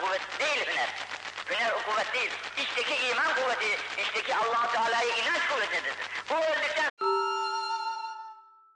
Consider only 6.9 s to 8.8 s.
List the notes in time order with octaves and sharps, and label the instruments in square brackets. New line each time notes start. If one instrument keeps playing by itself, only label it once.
[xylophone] G4 A#5 [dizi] A5 [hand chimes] E6 [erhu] F6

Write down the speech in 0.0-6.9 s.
kuvvet değil hüner. Hüner o kuvvet değil. İçteki iman kuvveti, içteki allah Teala'ya inanç kuvvetidir. Bu öldükten